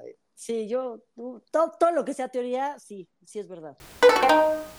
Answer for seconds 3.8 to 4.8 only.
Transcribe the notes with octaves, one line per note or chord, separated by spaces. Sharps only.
B4
A4
F#4
C4
D#4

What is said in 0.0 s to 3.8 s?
¿eh? Sí, yo, tú- todo, todo lo que sea teoría, sí, sí es verdad.